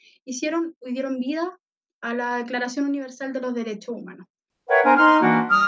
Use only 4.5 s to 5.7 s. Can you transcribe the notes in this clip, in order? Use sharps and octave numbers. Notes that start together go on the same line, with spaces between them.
A#4 B4 C#5 E5 F#5 G5
B3 D4 A#4 C5 G#5 A#5
D#4 C6 F6
E3 A#3 D4 F#4
G3 D#6 F6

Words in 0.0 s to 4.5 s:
hicieron y dieron vida a la Declaración Universal de los Derechos Humanos.